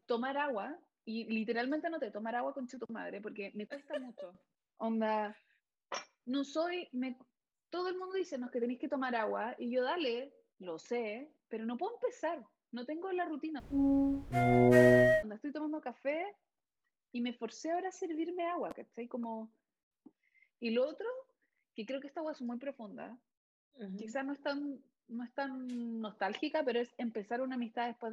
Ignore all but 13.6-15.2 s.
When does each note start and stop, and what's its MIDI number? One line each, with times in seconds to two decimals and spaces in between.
13.72 14.17 61
14.33 15.08 47
14.33 14.71 77
14.71 15.16 75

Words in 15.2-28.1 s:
onda, estoy tomando café y me forcé ahora a servirme agua, ¿cachai? Como... Y lo otro, que creo que esta agua es muy profunda, quizás no es tan, no es tan nostálgica, pero es empezar una amistad después